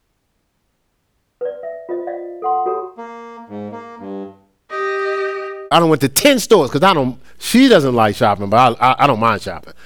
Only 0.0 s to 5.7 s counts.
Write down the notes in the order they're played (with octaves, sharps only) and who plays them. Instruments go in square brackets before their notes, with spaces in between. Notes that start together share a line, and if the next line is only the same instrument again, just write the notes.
[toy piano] B4 D5
E5
F4 C5 D#5
D5 D#5 F5
A4 F#5 C6
F#4 G4 A4 C#5 A#5
[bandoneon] A#3
G#2
A#3
G2
[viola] G4 D#5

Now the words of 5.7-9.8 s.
I don't went to ten stores because I don't. She doesn't like shopping, but I, I, I, don't mind shopping.